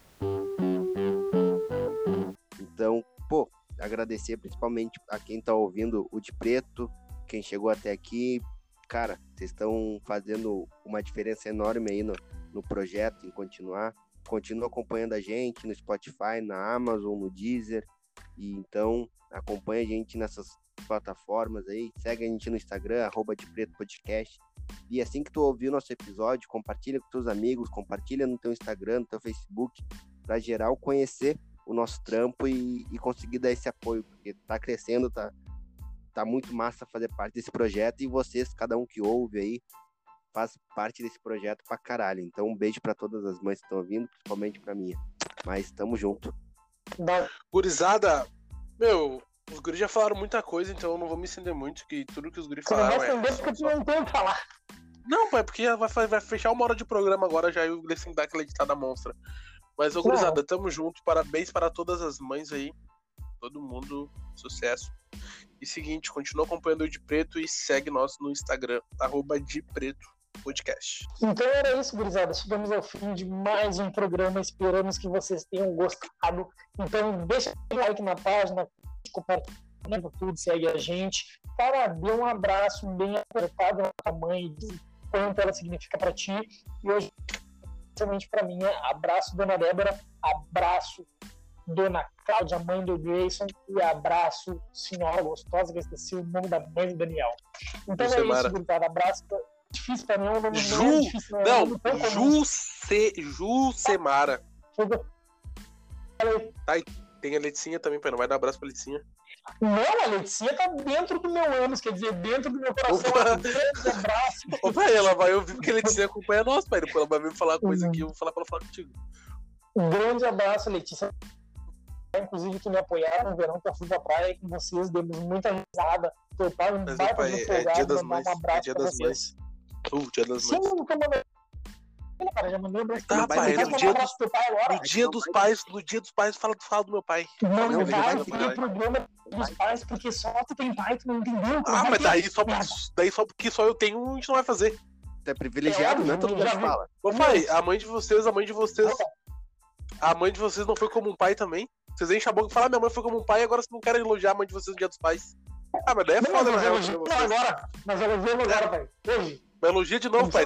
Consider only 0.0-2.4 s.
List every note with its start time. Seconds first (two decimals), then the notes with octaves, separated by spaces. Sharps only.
0.21 G2 G4
0.59 F#3 C#4 F#4
0.96 G2 G4
1.33 F#3 C#4 A4
1.70 G1 B4
1.88 A4
2.06 G2 F#3 G4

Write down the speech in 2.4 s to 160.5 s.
Então, pô, agradecer principalmente a quem tá ouvindo o de preto, quem chegou até aqui. Cara, vocês estão fazendo uma diferença enorme aí no, no projeto, em continuar. Continua acompanhando a gente no Spotify, na Amazon, no Deezer. E então, acompanha a gente nessas plataformas aí. Segue a gente no Instagram, arroba de preto podcast. E assim que tu ouvir o nosso episódio, compartilha com teus amigos, compartilha no teu Instagram, no teu Facebook, para geral conhecer o nosso trampo e, e, conseguir dar esse apoio, porque tá crescendo, tá, tá muito massa fazer parte desse projeto e vocês, cada um que ouve aí, faz parte desse projeto pra caralho. Então um beijo para todas as mães que estão ouvindo, principalmente pra minha. Mas tamo junto. Gurizada, meu, os guris já falaram muita coisa, então eu não vou me estender muito, que tudo que os guris falaram. Você não vai estender é, porque tu não tem falar. Não, pai, porque vai, vai fechar uma hora de programa agora já e o Gleison dá aquela editada monstra. Mas, ô, gurizada, tamo junto. Parabéns para todas as mães aí. Todo mundo, sucesso. E seguinte, continua acompanhando o De Preto e segue nós no Instagram, arroba de Preto Podcast. Então era isso, gurizada. Chegamos ao fim de mais um programa. Esperamos que vocês tenham gostado. Então deixa o like na página, compartilha tudo, segue a gente. Cara, dê um abraço bem apertado na mãe, quanto ela significa para ti. E hoje, especialmente para mim, é abraço, dona Débora, abraço, dona Cláudia, mãe do Grayson, e abraço, senhora gostosa, que eu esqueci o nome da mãe do Daniel. Então é isso, gurizada. Abraço. Difícil pra mim, é um nome Ju, não, é difícil, não, não, não Ju, C, Ju Semara. Tá, tem a Leticinha também, pai. Não vai dar abraço pra Leticinha. Não, a Letícia tá dentro do meu ânus, quer dizer, dentro do meu coração. Opa. Um abraço. Opa, ela vai ouvir porque a Letícia acompanha nós, pai. Depois ela vai vir falar coisa aqui, eu vou falar pra ela falar contigo. Um grande abraço, Letícia. Inclusive, que me apoiaram no verão que eu fui pra praia com vocês, demos muita risada. Pai, um pai, de é folgado, dia das mães. um É abraço dia pra das vocês. mães. Uh, dia das Sim, mães. nunca mandei. Cara, já mandei um abraço Tá, pai, vocês. no dia teu pai agora? No dia dos pais, no dia dos pais, fala, fala do meu pai. Não, Não, vai ter pai. programa dos pais, porque só tu tem pai, tu não entendeu. Ah, mas daí só, daí só porque só eu tenho, a gente não vai fazer. É privilegiado, É, né? Todo mundo fala. Ô pai, a mãe de vocês, a mãe de vocês. A mãe de vocês não foi como um pai também? Vocês enchem a boca e falam, ah, minha mãe foi como um pai, agora vocês não querem elogiar a mãe de vocês no dia dos pais. Ah, mas daí é Não, foda, né, agora. Mas elogia agora, pai. Hoje. Mas elogia de novo, pai.